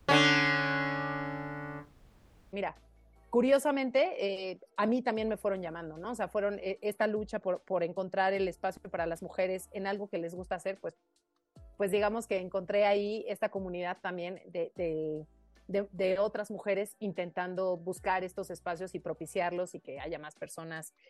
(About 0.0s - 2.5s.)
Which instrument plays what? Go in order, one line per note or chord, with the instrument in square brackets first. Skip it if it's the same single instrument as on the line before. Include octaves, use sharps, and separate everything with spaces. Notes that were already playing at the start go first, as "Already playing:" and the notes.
[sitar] D3 C#4